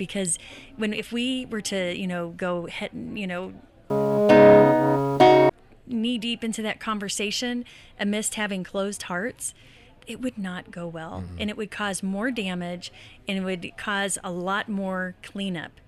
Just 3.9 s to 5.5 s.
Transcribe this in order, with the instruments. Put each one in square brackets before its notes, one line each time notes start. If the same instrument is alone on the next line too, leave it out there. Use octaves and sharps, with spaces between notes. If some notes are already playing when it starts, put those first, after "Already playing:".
Already playing: [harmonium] C#3 G#3
[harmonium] C#3 [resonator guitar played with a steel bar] B3 D#4
[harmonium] C#3
[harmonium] C#3 [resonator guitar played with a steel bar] D#4 F#4